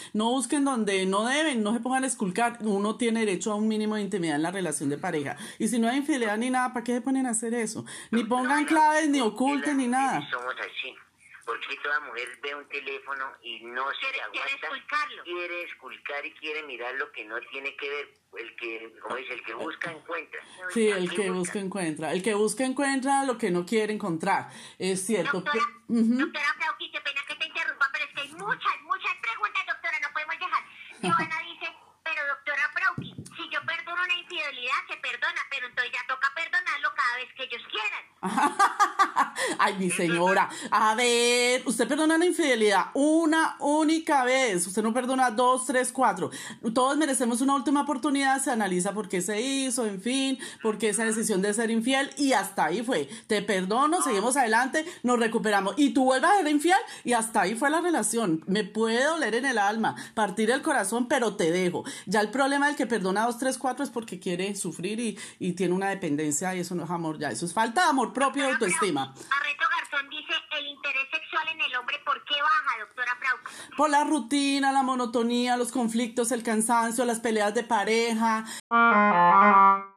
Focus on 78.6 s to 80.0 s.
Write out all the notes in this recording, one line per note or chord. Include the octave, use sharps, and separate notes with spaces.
A#3
G#3
F3
G3
G#3
G3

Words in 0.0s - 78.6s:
No busquen donde no deben, no se pongan a esculcar. Uno tiene derecho a un mínimo de intimidad en la relación de pareja. Y si no hay infidelidad ni nada, ¿para qué se ponen a hacer eso? Ni pongan claves, ni oculten, ni nada. Somos así porque toda mujer ve un teléfono y no se aguanta, quiere esculcar y quiere mirar lo que no tiene que ver, el que, como dice, el que busca encuentra. Sí, el que busca encuentra, el que busca encuentra lo que no quiere encontrar, es cierto. Doctora, doctora qué pena que te interrumpa, pero es que hay muchas, muchas preguntas, doctora, no podemos dejar. Joana dice, pero doctora Brauki, si yo una infidelidad, se perdona, pero entonces ya toca perdonarlo cada vez que ellos quieran. Ay, mi señora, a ver, usted perdona una infidelidad una única vez, usted no perdona dos, tres, cuatro. Todos merecemos una última oportunidad, se analiza por qué se hizo, en fin, por qué esa decisión de ser infiel y hasta ahí fue. Te perdono, seguimos adelante, nos recuperamos y tú vuelvas a ser infiel y hasta ahí fue la relación. Me puede doler en el alma, partir el corazón, pero te dejo. Ya el problema del que perdona dos, tres, cuatro es porque quiere sufrir y, y tiene una dependencia y eso no es amor ya, eso es falta de amor propio y autoestima. Barreto Garzón dice, el interés sexual en el hombre, ¿por qué baja, doctora Frau? Por la rutina, la monotonía, los conflictos, el cansancio, las peleas de pareja,